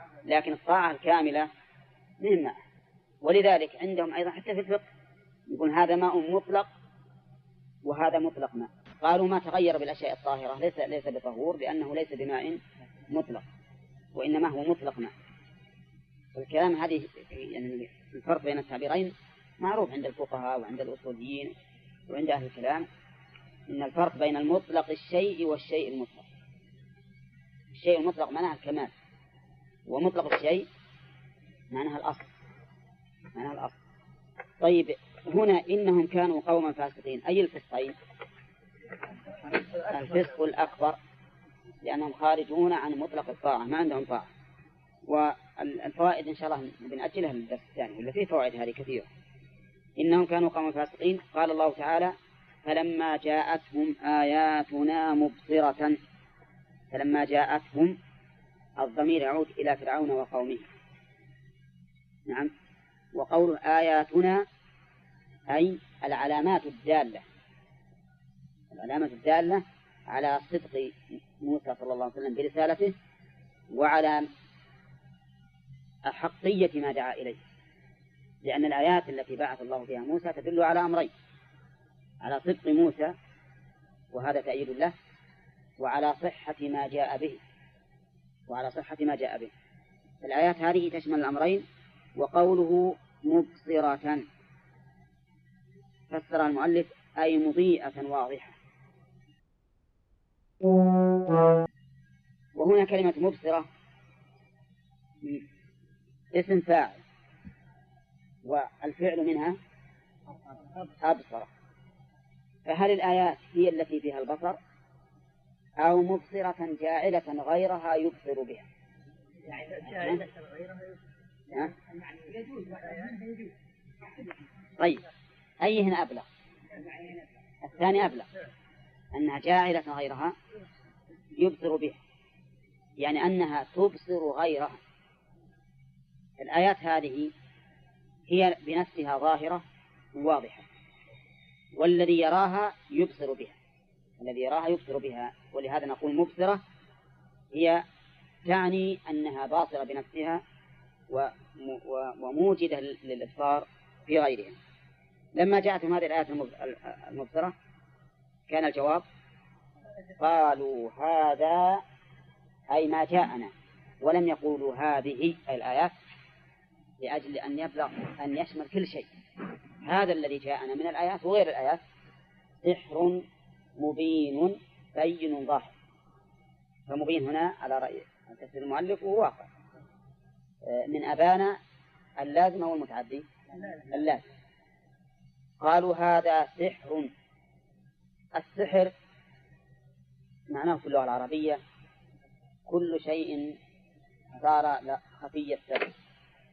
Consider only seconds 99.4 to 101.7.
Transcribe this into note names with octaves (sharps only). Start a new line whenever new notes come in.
F#3
E3